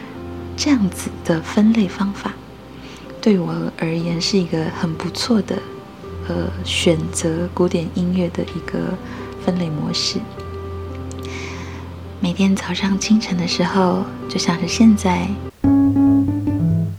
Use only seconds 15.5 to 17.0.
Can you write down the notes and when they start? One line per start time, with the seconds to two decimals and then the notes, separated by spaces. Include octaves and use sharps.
15.64 G#2 C#4
15.85 G#2
15.96 C#4
16.07 G#2
16.28 G#2 D4
16.47 G#2 D4
16.60 E3
16.70 G#2